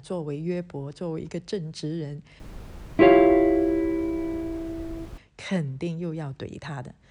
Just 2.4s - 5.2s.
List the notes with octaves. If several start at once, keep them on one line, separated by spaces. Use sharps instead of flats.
E4 F4 G4 C#5 F5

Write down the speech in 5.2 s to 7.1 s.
肯定又要怼他的。